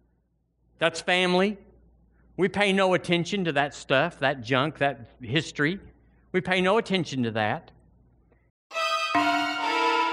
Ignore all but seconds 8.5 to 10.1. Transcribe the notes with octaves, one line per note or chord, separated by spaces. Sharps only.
E5 D#6 G6
D4 F5 F#5 C6 F6
E4 A4 A#4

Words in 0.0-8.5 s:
That's family. We pay no attention to that stuff, that junk, that history. We pay no attention to that.